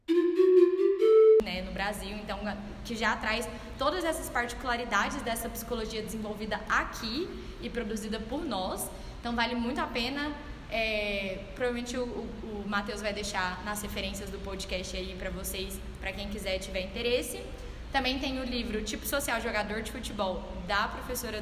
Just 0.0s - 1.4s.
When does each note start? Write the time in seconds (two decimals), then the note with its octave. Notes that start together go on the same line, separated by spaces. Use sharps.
0.08 E4
0.14 F4
0.36 F#4
0.57 F4
0.78 G4
1.00 A4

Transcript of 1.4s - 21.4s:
né, no Brasil, então que já traz todas essas particularidades dessa psicologia desenvolvida aqui e produzida por nós. Então vale muito a pena. É, provavelmente o, o, o Matheus vai deixar nas referências do podcast aí para vocês, para quem quiser tiver interesse. Também tem o livro Tipo Social Jogador de Futebol, da professora